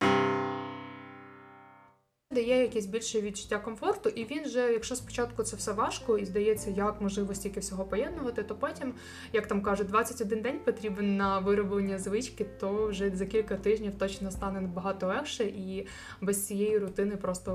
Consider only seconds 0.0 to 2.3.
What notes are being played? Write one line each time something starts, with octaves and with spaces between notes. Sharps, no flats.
G2 C3